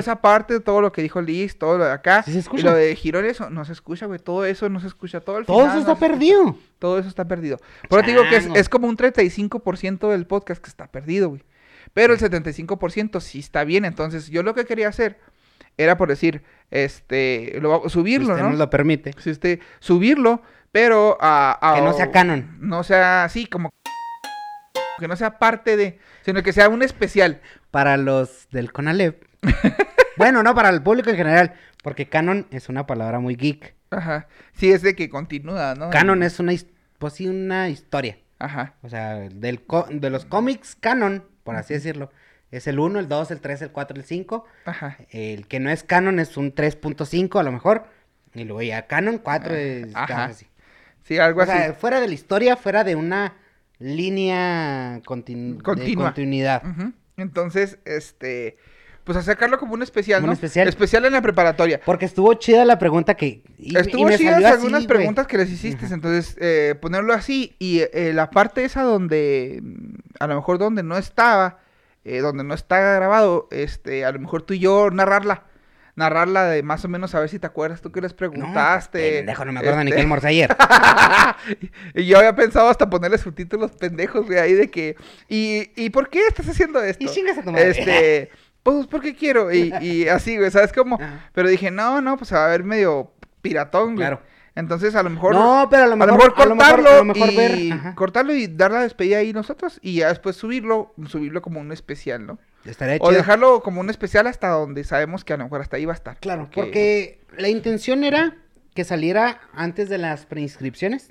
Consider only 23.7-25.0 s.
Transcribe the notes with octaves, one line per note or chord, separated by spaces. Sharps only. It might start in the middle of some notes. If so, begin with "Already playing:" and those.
A#5
G#5
C5 F5 A5 A#5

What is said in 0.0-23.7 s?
esa parte, todo lo que dijo Liz, todo lo de acá. Sí se escucha. Y lo de Girón, eso no se escucha, güey. Todo eso no se escucha. Todo el Todo final eso no está escucha. perdido. Todo eso está perdido. Por eso te digo que es, es como un 35% del podcast que está perdido, güey. Pero el 75% sí está bien. Entonces, yo lo que quería hacer era por decir, este, lo, subirlo, Usted ¿no? nos lo permite. Si este, subirlo, pero a, a- Que no sea canon. No sea así, como